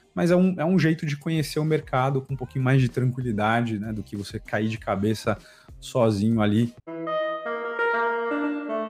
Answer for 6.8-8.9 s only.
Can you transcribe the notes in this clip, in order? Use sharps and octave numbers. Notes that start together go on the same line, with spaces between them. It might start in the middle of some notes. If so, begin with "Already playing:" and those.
E3
D#5
A#3
A#4
A#4
A#3
D4
D4
A3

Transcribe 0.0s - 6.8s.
mas é um, é um jeito de conhecer o mercado com um pouquinho mais de tranquilidade, né? Do que você cair de cabeça sozinho ali.